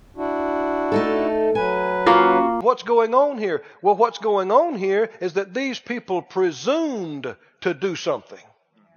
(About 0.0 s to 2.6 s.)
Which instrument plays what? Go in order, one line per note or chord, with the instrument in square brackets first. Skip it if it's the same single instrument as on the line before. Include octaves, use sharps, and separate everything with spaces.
[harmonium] D4 E4 F#4
[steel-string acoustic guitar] A3 D#4 A4
[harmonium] F#3 B4 [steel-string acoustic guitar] G#5
[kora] A#3 F4 [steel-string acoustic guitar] C#4 F#4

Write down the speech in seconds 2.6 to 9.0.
What's going on here? Well, what's going on here is that these people presumed to do something.